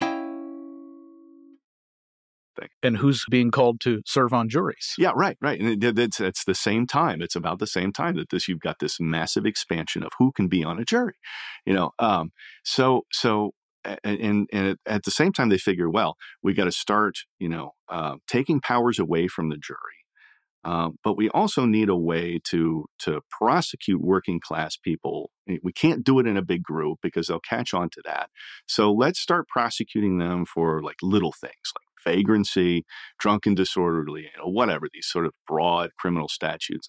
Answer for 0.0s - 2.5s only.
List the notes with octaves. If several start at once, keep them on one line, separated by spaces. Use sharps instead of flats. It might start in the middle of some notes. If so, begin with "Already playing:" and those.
C#4 E4 D#5 F5 G5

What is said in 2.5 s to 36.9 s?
thing. And who's being called to serve on juries? Yeah, right, right. And it, it's it's the same time. It's about the same time that this you've got this massive expansion of who can be on a jury. You know, um, so so and and at the same time they figure, well, we got to start, you know, uh, taking powers away from the jury um, but we also need a way to to prosecute working class people. We can't do it in a big group because they'll catch on to that. So let's start prosecuting them for like little things like vagrancy, drunken disorderly, you know, whatever these sort of broad criminal statutes.